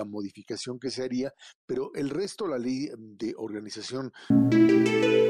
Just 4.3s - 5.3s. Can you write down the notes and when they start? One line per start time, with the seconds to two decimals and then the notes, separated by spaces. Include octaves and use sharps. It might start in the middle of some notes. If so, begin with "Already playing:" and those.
Already playing: B2 A3 C#4
4.52 E4
4.69 G4
4.86 A4
5.03 B4